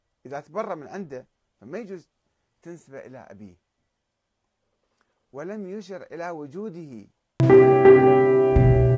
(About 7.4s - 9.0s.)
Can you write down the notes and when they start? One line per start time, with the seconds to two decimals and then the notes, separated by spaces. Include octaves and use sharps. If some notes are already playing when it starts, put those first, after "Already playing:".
Already playing: C3 E4
7.50 G4
7.85 G4
8.56 B2